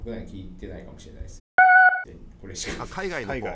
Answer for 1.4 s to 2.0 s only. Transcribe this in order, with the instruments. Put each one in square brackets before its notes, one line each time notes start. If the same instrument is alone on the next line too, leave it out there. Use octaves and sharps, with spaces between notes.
[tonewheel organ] F#5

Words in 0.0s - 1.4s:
国内聞いてないかもしれないです。